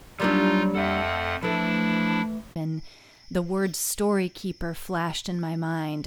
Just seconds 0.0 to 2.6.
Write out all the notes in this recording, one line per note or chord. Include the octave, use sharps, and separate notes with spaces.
F#3 G3 A#3 D4 D#4 F4
F2 A4 E5 F#5
E3 F3 A3 D4 E4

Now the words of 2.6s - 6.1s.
And the word story keeper flashed in my mind.